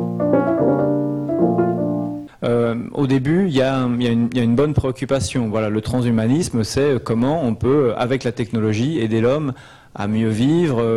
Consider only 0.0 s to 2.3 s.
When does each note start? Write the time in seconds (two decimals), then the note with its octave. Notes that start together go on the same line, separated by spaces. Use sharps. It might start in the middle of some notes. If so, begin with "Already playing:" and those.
Already playing: A#2 F3 A#3
0.20 D4
0.33 C#4
0.47 E4
0.58 C#3 G3 A#3 D4
0.68 C#4
0.79 D4
1.29 E4
1.38 A#2 F3 A3 F4
1.58 F4
1.78 D4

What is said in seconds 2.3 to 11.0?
euh, au début, il y, y a une bonne préoccupation. Voilà, le transhumanisme, c'est comment on peut, avec la technologie, aider l'homme à mieux vivre,